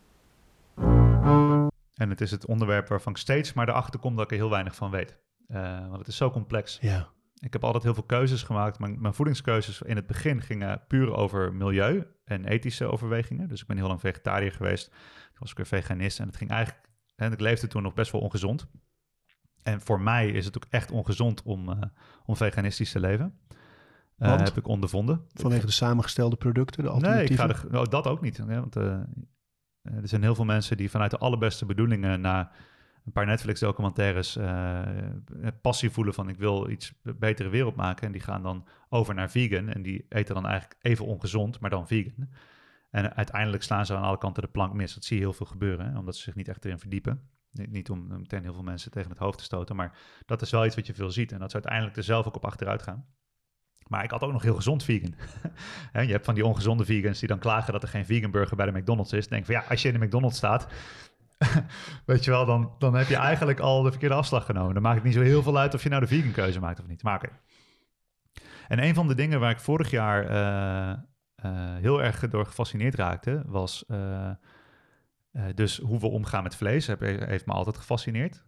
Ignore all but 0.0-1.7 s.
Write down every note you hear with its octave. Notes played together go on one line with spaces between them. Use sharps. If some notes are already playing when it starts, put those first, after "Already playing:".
A#1
D3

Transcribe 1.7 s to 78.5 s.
En het is het onderwerp waarvan ik steeds maar erachter kom dat ik er heel weinig van weet. Uh, want het is zo complex. Ja. Ik heb altijd heel veel keuzes gemaakt. Mijn, mijn voedingskeuzes in het begin gingen puur over milieu en ethische overwegingen. Dus ik ben heel lang vegetariër geweest. Toen was ik weer veganist en het ging eigenlijk... En ik leefde toen nog best wel ongezond. En voor mij is het ook echt ongezond om, uh, om veganistisch te leven. Uh, heb ik ondervonden. Vanwege de samengestelde producten, de alternatieven? Nee, ik ga er, oh, dat ook niet. want uh, er zijn heel veel mensen die vanuit de allerbeste bedoelingen... naar een paar Netflix-documentaires uh, passie voelen van ik wil iets betere wereld maken. En die gaan dan over naar vegan. En die eten dan eigenlijk even ongezond, maar dan vegan. En uiteindelijk slaan ze aan alle kanten de plank mis. Dat zie je heel veel gebeuren, hè, omdat ze zich niet echt erin verdiepen. Niet om meteen heel veel mensen tegen het hoofd te stoten, maar dat is wel iets wat je veel ziet. En dat ze uiteindelijk er zelf ook op achteruit gaan. Maar ik had ook nog heel gezond vegan. je hebt van die ongezonde vegans die dan klagen dat er geen vegan burger bij de McDonald's is. Denk van ja, als je in de McDonald's staat, weet je wel, dan, dan heb je eigenlijk al de verkeerde afslag genomen. Dan maakt het niet zo heel veel uit of je nou de vegan keuze maakt of niet. Maar En een van de dingen waar ik vorig jaar uh, uh, heel erg door gefascineerd raakte, was Eh, dus hoe we omgaan met vlees heeft me altijd gefascineerd.